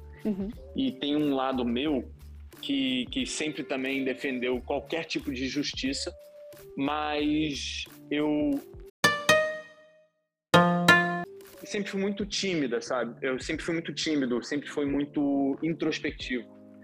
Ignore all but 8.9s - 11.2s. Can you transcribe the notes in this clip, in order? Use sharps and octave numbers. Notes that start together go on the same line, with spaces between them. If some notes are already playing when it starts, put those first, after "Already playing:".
D5
D#5
F3
F4